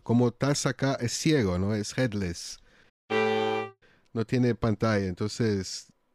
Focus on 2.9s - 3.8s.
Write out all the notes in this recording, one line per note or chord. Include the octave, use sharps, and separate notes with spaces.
A2 G4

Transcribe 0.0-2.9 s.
Como estás acá, es ciego, ¿no? Es headless.